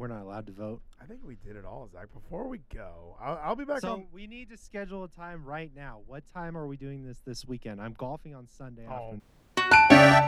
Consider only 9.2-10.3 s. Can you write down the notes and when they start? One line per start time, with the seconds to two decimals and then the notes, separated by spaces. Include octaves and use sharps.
9.57 F#4
9.71 A5 F#6 D7
9.90 C#3 C#5 D5 E5 G5
10.11 A5